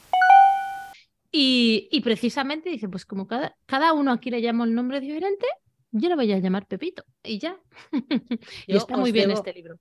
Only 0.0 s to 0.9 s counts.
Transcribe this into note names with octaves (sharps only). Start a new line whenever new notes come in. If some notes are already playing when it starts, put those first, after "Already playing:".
F#5
F#6
G5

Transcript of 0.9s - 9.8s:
Y, y precisamente dice, pues como cada, cada uno aquí le llama un nombre diferente, yo le voy a llamar Pepito y ya. y está muy bien este libro.